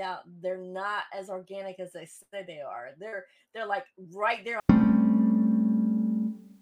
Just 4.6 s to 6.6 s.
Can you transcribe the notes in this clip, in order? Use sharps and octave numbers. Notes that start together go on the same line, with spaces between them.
G3 A3 C4 C#4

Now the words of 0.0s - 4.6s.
out they're not as organic as they say they are. They're they're like right there